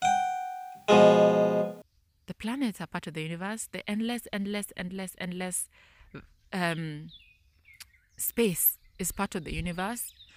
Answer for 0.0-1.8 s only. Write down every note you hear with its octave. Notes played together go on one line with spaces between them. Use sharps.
F#5 G5
B2 F3 G#3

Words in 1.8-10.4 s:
The planets are part of the universe. The endless, endless, endless, endless um, space is part of the universe.